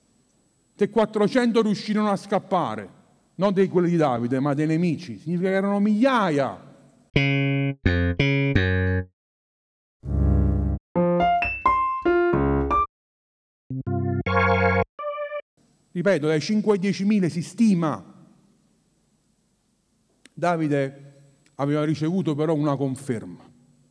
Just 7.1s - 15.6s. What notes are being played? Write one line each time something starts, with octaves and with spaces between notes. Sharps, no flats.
C#3
F2
C#3
F#2
C#2 G2
F3
F5
E7
C6
F4
C#2
D6
C3
G2 C3 F4
F#2 A#4 C5 F5 G#5 C#6
D5